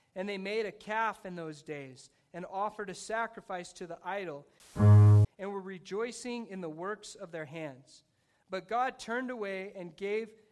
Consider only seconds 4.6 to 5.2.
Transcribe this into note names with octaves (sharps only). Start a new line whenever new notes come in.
G#2